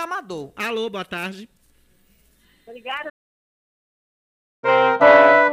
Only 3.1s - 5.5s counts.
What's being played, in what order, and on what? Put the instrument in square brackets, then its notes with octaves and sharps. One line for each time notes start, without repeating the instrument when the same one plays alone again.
[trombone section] C3 C4 C5 [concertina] A#4
[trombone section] C#3 [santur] D4 [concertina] B4 [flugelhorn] E5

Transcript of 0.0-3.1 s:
amador. Alô, boa tarde. Obrigada,